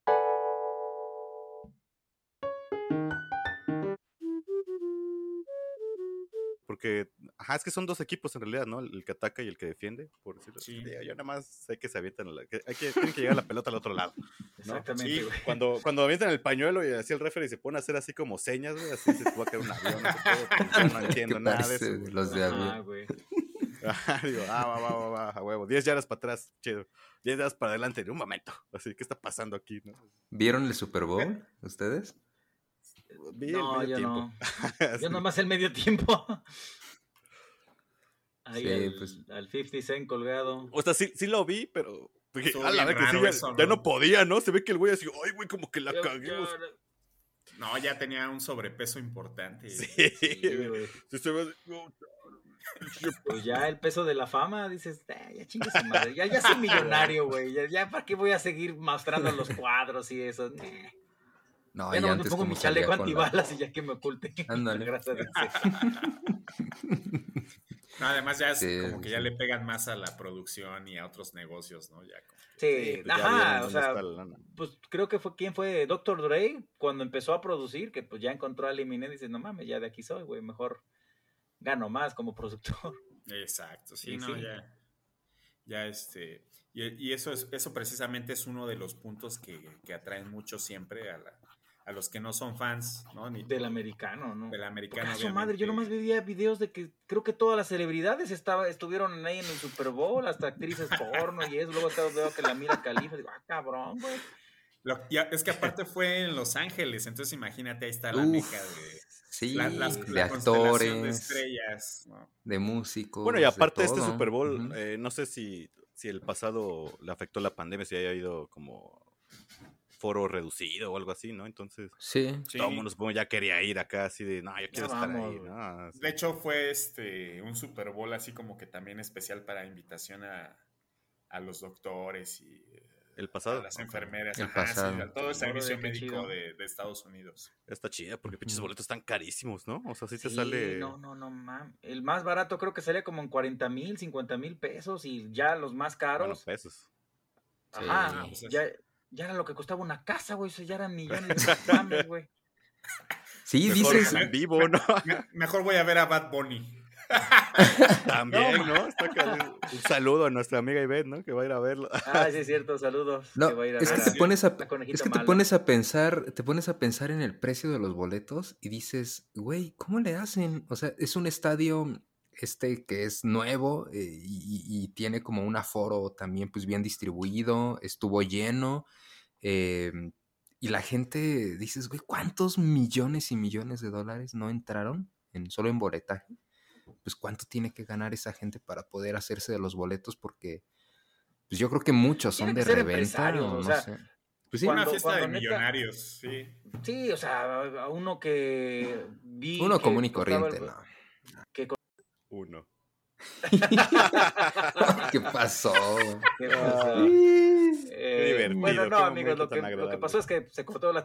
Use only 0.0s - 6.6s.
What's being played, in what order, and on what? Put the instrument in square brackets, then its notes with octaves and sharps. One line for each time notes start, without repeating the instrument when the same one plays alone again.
[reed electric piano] A4 B4 D5 F#5 G#5 B5
[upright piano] C#5
G#4
D#3
F#6
G5
A6
D#3
G3
[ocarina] E4
G4
F#4
F4
C#5
A4
F#4
A4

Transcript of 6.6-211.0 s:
Porque, ajá, es que son dos equipos en realidad, ¿no? El, el que ataca y el que defiende, por decirlo así. Yo nada más sé que se avientan, a la- que hay que, tienen que llegar la pelota al otro lado. Exactamente, Sí, güey. cuando, cuando avientan el pañuelo y así el referee se pone a hacer así como señas, güey, así se va a caer un avión. No, no entiendo nada parece de güey. los de Ah, avión. güey. Ajá, digo, ah, va, va, va, va, a huevo. 10 yardas para atrás, chido. 10 yardas para adelante, un momento. Así, ¿qué está pasando aquí? No? ¿Vieron el Super Bowl ustedes? Vi el No, medio yo tiempo. no. Yo nomás el medio tiempo. Ahí Sí, al, pues. al 50 Cent colgado. O sea, sí, sí lo vi, pero. A la vez que sí, ya, eso, ya ¿no? podía, ¿no? Se ve que el güey así, ay, güey, como que la Yo- yo- No, ya tenía un sobrepeso importante. Sí, Sí, güey. güey. Sí, se ve así, no, Pues ya el peso de la fama, dices, "Ah, ya chingue su madre, ya, ya soy millonario, güey, ya, ya para qué voy a seguir mostrando los cuadros y eso. Nah. No, Ya y no me antes pongo mi chaleco la- antibalas y ya que me oculte. Ándale. Gracias. No, además ya es Sí, como sí, que ya le pegan más a la producción y a otros negocios, ¿no? Ya como- Sí, pues ya ajá, o sea, pues creo que fue quien fue Dr. Dre cuando empezó a producir, que pues ya encontró a Eminem y dice, no mames, ya de aquí soy, güey, mejor gano más como productor. Exacto, sí, Sí, no, sí. ya. Ya este. Y, y eso es, eso precisamente es uno de los puntos que, que atraen mucho siempre a, la- a los que no son fans, ¿no? Ni Del americano, ¿no? del americano. su madre, yo nomás veía videos de que creo que todas las celebridades estaba, estuvieron ahí en el Super Bowl, hasta actrices porno y eso. Luego veo que la mira Califa, digo, ah, cabrón, güey. Es que aparte fue en Los Ángeles, entonces imagínate, ahí está la Uf, meca de, Sí, la, las- de la constelación de actores, estrellas, ¿no? de músicos. Bueno, y aparte de este. Super Bowl, eh, no sé si si el pasado le afectó la pandemia, si haya habido como foro reducido o algo así, ¿no? Entonces, Sí, Sí. todo el mundo supongo ya quería ir acá así de, no, yo quiero estar vamos, ahí. De hecho, fue este un Super Bowl así como que también especial para invitación a, a los doctores y eh, El a pasado las enfermeras, El ajá, sí, pasado. a todo el servicio médico de, de Estados Unidos. está chida porque pinches boletos están carísimos, ¿no? O sea, sí te Sí, sale... No, no, no, mam. El más barato creo que salía como en 40 mil, 50 mil pesos y ya los más Bueno, caros. pesos. Sí. Ajá, pues es- ya, ya era lo que costaba una casa, güey. Eso ya eran millones de mames, güey. sí, Mejor dices, en vivo, ¿no? Me- mejor voy a ver a Bad Bunny. También, ¿no? Un saludo a nuestra amiga Ivette, ¿no? Que va a ir a verlo. Ah, sí, es cierto, saludos. No, que va a ir a es que te pones a, la conejita es que te mala. pones a pensar, te pones a pensar en el precio de los boletos y dices, güey, ¿cómo le hacen? O sea, es un estadio este que es nuevo eh, y, tiene como un aforo también pues bien distribuido, estuvo lleno eh, y la gente dices, güey, ¿cuántos millones y millones de dólares no entraron en solo en boletaje? Pues cuánto tiene que ganar esa gente para poder hacerse de los boletos porque pues yo creo que muchos son de reventa o no sea, sé. Pues sí, cuando- Una fiesta de neta- millonarios, sí. Sí, o sea, a uno que vi. uno que común y corriente, el- ¿no? que Uno. ¿Qué pasó? pasó. Eh, bueno, no, qué amigos, lo que, lo que pasó es que se cortó la